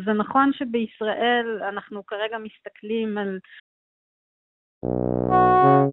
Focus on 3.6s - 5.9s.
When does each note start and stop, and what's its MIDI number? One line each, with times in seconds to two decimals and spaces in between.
4.83 5.56 35
5.31 5.81 66
5.61 5.87 49